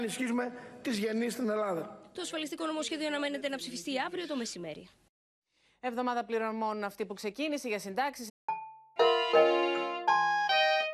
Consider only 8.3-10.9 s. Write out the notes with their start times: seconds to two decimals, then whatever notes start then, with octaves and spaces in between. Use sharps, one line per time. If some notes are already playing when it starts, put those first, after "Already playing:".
8.48 A5
8.99 F4 A#4 E5 F#5 B5
9.33 C#4 A#4 D#5 G5
9.75 E6
10.08 G#5 A5 C6
10.49 D#5 G5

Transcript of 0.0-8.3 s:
ενισχύσουμε τις γεννήσεις στην Ελλάδα. Το ασφαλιστικό νομοσχέδιο αναμένεται να ψηφιστεί αύριο το μεσημέρι. Εβδομάδα πληρωμών αυτή που ξεκίνησε για συντάξεις,